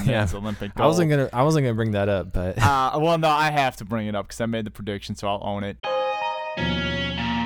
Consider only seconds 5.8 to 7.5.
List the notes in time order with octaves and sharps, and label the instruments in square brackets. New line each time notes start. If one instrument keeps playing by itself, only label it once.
[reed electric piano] C5 G#5 [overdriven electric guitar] D#5
[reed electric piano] A#5
[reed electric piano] D#2 B2 F3 [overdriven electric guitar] C#4
[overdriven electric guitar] A#2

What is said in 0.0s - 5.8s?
the men's Olympic gold. I wasn't gonna I wasn't gonna bring that up, but uh, well, no, I have to bring it up because I made the prediction, so I'll own it.